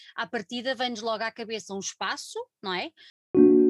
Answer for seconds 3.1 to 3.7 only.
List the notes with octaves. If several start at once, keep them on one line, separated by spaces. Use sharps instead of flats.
A#3 D4 F#4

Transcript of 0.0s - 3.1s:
à partida vem-nos logo à cabeça um espaço, não é?